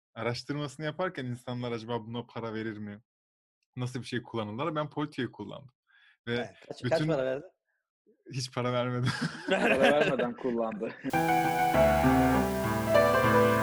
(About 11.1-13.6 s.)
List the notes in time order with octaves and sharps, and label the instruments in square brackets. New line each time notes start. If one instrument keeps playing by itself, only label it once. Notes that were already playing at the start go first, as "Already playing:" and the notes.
[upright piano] E3 G5
F#5
E3 G5
F#5
D2 E5
C3
G3
A2
E5
B3 D5
C5
A2
B4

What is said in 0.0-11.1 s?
araştırmasını yaparken insanlar acaba buna para verir mi? Nasıl bir şey kullanırlar? Ben Poltio'yu kullandım. Ve Evet. Kaç, kaç bütün para verdin? Hiç para vermedim. Para vermeden kullandı.